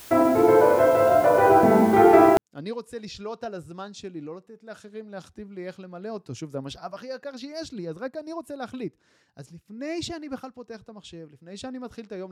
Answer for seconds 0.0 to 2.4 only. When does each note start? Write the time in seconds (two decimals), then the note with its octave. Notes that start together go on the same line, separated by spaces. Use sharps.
0.11 C4 E4
0.35 F4 A4
0.48 A4 C5
0.61 B4 D5
0.78 C5 E5
0.95 C5 E5
1.07 F5
1.11 C5 E5
1.24 B4 D5
1.38 G4 B4
1.49 E4 G4
1.63 A3
1.93 G4
1.96 F4 A4
2.13 E4 G4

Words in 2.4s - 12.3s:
אני רוצה לשלוט על הזמן שלי, לא לתת לאחרים להכתיב לי איך למלא אותו. שוב, זה המשאב הכי יקר שיש לי, אז רק אני רוצה להחליט. אז לפני שאני בכלל פותח את המחשב, לפני שאני מתחיל את היום,